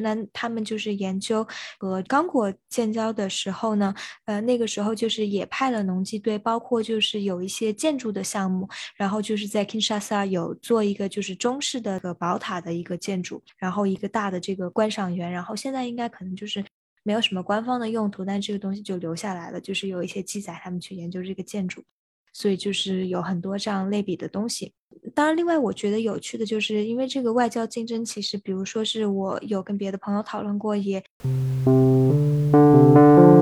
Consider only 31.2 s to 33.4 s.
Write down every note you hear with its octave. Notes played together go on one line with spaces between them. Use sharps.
C3
C3
D3
D3
C3
D3
F3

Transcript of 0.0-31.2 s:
那他们就是研究 和刚果建交的时候呢，呃，那个时候就是也派了农机队，包括就是有一些建筑的项目，然后就是在 Kinshasa 有做一个就是中式的个宝塔的一个建筑，然后一个大的这个观赏园，然后现在应该可能就是。没有什么官方的用途，但这个东西就留下来了，就是有一些记载，他们去研究这个建筑，所以就是有很多这样类比的东西。当然，另外我觉得有趣的就是，因为这个外交竞争，其实比如说是我有跟别的朋友讨论过，也。